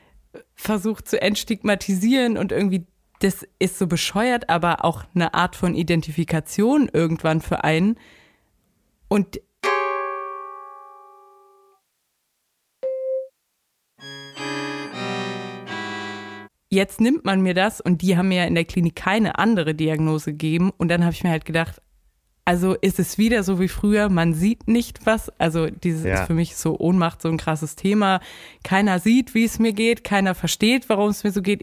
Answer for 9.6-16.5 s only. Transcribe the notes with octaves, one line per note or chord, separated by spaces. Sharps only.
G4 G#4 C#5 C6
C5
C#3 G#6
C#3 D4 E4 G#4 G6
B2 F#3 G3 D#5 G5
G#2 E4 F#4 G4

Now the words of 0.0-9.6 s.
versucht zu entstigmatisieren und irgendwie das ist so bescheuert, aber auch eine Art von Identifikation irgendwann für einen. Und